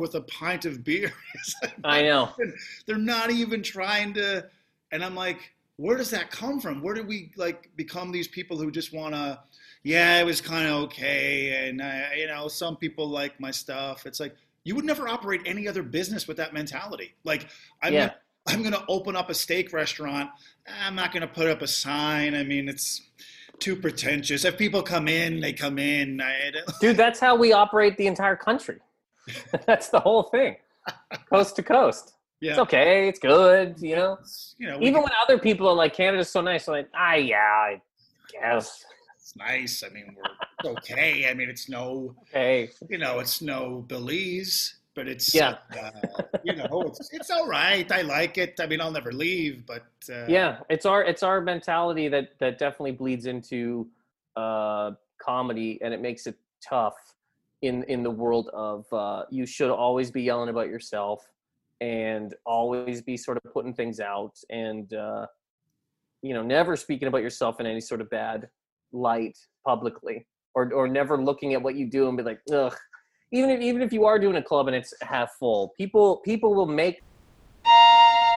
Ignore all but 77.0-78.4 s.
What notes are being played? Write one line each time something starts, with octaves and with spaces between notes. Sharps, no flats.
F5 A#5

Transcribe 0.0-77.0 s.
with a pint of beer. Like, i know they're not even trying to. And I'm like, where does that come from? Where did we like become these people who just want to? Yeah, it was kind of okay, and I, you know, some people like my stuff. It's like you would never operate any other business with that mentality. Like, I'm Yeah. I'm going to open up a steak restaurant. I'm not going to put up a sign. I mean, it's too pretentious. If people come in, they come in. Dude that's how we operate the entire country that's the whole thing coast to coast yeah, it's okay it's good you know you know, even can- when other people are like canada's so nice I'm like ah yeah i guess it's nice. I mean, we're okay. I mean, it's no, hey you know, it's no Belize. But it's Yeah. uh, you know it's it's all right. I like it. I mean, I'll never leave, but uh, yeah it's our it's our mentality that that definitely bleeds into uh comedy and it makes it tough in in the world of uh you should always be yelling about yourself and always be sort of putting things out and uh you know never speaking about yourself in any sort of bad light publicly or or never looking at what you do and be like ugh even if even if you are doing a club and it's half full people people will make